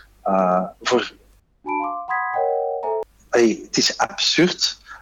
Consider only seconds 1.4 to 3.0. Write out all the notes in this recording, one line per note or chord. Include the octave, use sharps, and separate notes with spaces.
D4 F#4 G#5 A5 B5 D7
F5 C6 D6
F#5 B5 C6 D#6 G#6 B6
A#4 C#5 D#5 F#5 G5
A4 C5 E5 G#5 A#5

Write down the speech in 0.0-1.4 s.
uh, voor